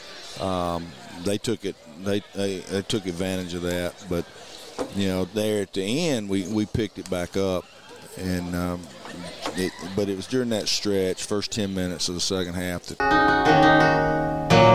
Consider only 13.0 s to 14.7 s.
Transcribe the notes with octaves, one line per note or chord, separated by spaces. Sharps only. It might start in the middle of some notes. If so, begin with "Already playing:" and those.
Already playing: C#4 F#4 G#4 C#5
D#4
F#4
D#3 A#3 C#4 F#4
D#4
F#4
A#2 F#3 A#3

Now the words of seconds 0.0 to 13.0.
um, they took it. They, they they took advantage of that, but you know, there at the end, we, we picked it back up, and um, it, but it was during that stretch, first ten minutes of the second half, that